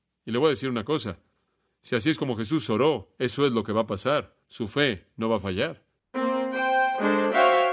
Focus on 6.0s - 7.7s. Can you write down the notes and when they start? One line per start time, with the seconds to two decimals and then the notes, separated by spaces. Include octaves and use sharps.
6.14 A#3 C4
6.53 C5 G5
7.00 G#3 D4 A4 C5
7.32 F#4 C5 C#5 E5 F5 G5